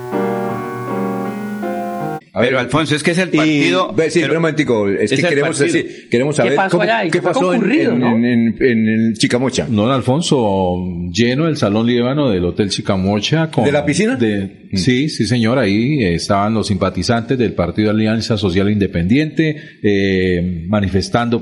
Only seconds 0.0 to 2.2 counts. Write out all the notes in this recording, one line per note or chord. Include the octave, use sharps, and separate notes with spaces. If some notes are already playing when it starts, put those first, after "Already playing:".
Already playing: B2
G3 A#3 D4
B2
G3 A#3 C#4
G#3
C4 F4
D#3